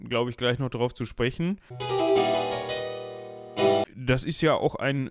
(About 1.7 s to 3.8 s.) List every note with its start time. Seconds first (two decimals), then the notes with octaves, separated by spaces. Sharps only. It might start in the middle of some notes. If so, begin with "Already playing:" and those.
Already playing: B2
1.80 G#4 B4
1.89 G4 A#4
1.98 E4 G#4
2.07 G4
2.16 A#2 G3 B3 D#4 E4 G#4
2.34 G#4 B4
2.51 A#4 C#5
2.69 B4 D#5
3.57 G#2 E3 G3 B3 E4 B4 D#5